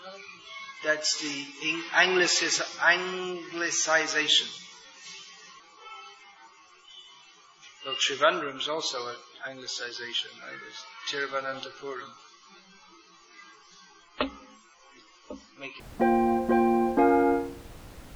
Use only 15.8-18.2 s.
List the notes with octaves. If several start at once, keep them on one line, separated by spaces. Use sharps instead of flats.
A#3 F4 C5 G5
A#3 F4 C5 G5
C#4 F4 A#4 F5 G#5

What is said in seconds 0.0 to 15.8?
that's the Anglicization. Well, Trivandrum is also an Anglicization, right? It's Tiruvananthapuram. Make